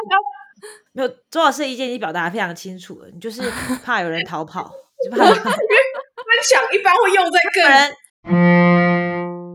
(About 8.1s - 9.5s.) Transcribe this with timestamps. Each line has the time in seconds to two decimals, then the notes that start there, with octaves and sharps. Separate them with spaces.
8.26 F3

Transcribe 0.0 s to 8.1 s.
没有周老师的意见已经表达的非常清楚了，你就是怕有人逃跑，就怕有人分享一般会用在个人